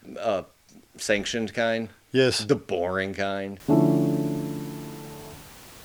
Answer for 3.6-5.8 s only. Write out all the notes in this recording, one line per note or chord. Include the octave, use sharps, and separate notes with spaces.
D3 F3 A3 C#4 D4 E4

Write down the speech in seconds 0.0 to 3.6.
uh, sanctioned kind, yes. the boring kind.